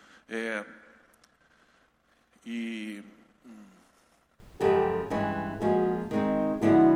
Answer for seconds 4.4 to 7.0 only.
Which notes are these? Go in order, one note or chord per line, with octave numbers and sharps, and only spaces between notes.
F#2 C#3 F3 G#3 G4 A4
G2 E3 G#3 C#4
A#2 F3 G#3 C#4 F#4 G#4
D#3 G#3 C4 D#4
D3 F3 G#3 B3 D4 E4 F#4